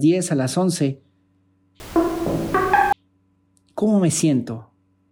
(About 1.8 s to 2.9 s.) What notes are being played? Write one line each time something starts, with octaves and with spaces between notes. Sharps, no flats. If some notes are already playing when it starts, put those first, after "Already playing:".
E4
A1
F#4
G5